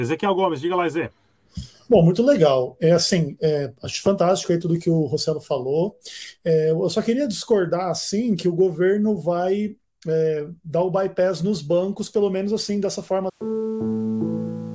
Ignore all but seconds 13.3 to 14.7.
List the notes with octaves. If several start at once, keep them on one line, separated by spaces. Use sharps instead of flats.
A3
A2
E3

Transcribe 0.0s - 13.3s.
Ezequiel Gomes, diga lá, Zé. Bom, muito legal. É assim, é, acho fantástico aí tudo que o Rossello falou. É, eu só queria discordar assim que o governo vai é, dar o bypass nos bancos, pelo menos assim, dessa forma